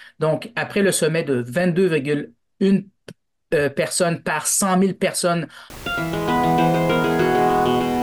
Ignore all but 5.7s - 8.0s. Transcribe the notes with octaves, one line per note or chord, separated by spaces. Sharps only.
F5
E3 E5
G#3
B3 B4
E3
E3 C5
G#3 C5
B3 A#4
E3 G#4
B2 F#4
G#3
B3
B2
B2